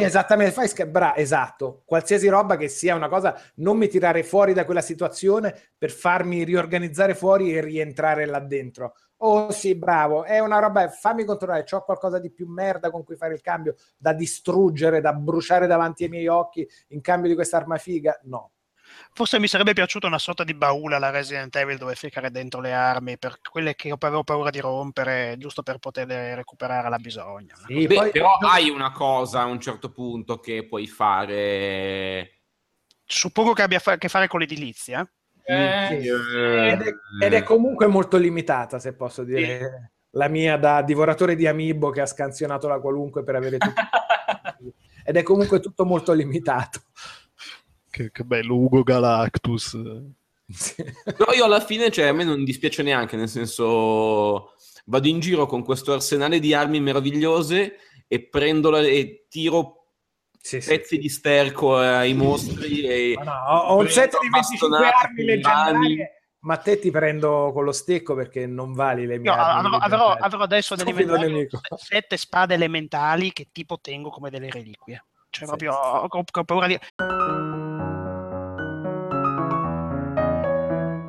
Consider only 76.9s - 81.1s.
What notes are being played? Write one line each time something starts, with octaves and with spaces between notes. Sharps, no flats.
F#3 F#6
E6
D#6
D#3 E6
D#3
F#2
F#3
F#2
D#3 F#6
F#3
C#3 E6
D#6
E3 C#6
C#6
E2
C#3
E2 D#5
E2 C#5
E3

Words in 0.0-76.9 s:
esattamente, fai sca- bra- esatto. Qualsiasi roba che sia una cosa, non mi tirare fuori da quella situazione per farmi riorganizzare fuori e rientrare là dentro. Oh sì, bravo, è una roba, fammi controllare, c'ho qualcosa di più merda con cui fare il cambio, da distruggere, da bruciare davanti ai miei occhi in cambio di questa arma figa? No. Forse mi sarebbe piaciuta una sorta di baula alla Resident Evil dove ficcare dentro le armi per quelle che avevo paura di rompere, giusto per poterle recuperare alla bisogna. Sì, Beh, poi- però hai una cosa a un certo punto che puoi fare. Suppongo che abbia a che fare con l'edilizia. Eh, Sì. Ed è, ed è comunque molto limitata, se posso dire. La mia da divoratore di Amiibo che ha scansionato la qualunque per avere tutto. Ed è comunque tutto molto limitato. Che, che bello, Ugo Galactus. Sì. Però io alla fine, cioè, a me non dispiace neanche, nel senso, vado in giro con questo arsenale di armi meravigliose e prendo la- e tiro Sì, sì. pezzi di sterco ai mostri. E no, ho, un set di 25 bastonate armi leggendarie, ma te ti prendo con lo stecco perché non vali le mie armi avrò, avrò- adesso sette spade elementali che tipo tengo come delle reliquie. Cioè, Sì, proprio ho, ho- ho paura di...